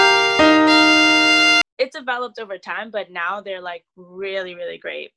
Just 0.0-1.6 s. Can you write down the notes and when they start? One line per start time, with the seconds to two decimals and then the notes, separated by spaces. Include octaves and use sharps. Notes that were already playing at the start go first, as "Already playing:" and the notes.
Already playing: G4 A#4 F5
0.39 D#4
0.68 F5